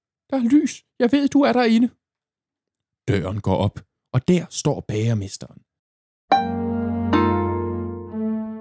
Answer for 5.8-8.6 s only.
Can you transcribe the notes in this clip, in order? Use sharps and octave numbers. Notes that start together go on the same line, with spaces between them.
F#2 G#3 A#3 G5
D#4 F4 A4
A3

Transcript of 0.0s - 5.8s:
Der er lys. Jeg ved, du er derinde. Døren går op, og der står bagermesteren.